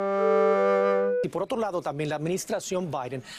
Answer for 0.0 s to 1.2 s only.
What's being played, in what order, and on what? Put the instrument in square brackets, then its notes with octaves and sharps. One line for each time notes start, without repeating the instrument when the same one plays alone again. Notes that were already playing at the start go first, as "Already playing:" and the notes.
Already playing: [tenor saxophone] G3
[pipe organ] A4
B4